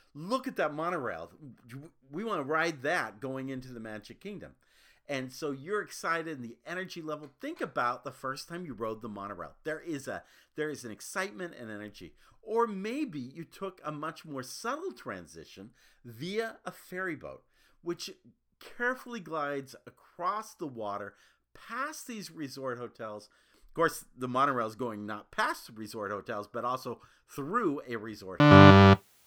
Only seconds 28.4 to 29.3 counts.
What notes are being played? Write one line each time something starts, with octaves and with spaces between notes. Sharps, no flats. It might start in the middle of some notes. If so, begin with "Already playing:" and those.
Already playing: D3
G2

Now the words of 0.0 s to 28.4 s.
look at that monorail. We want to ride that going into the Magic Kingdom. And so you're excited and the energy level. Think about the first time you rode the monorail. There is a there is an excitement and energy. Or maybe you took a much more subtle transition via a ferry boat, which carefully glides across the water past these resort hotels. Of course, the monorail is going not past resort hotels, but also through a resort